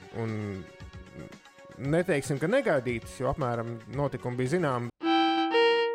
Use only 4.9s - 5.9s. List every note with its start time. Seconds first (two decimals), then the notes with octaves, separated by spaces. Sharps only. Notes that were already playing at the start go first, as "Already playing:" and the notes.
5.02 E4 G5
5.52 A#4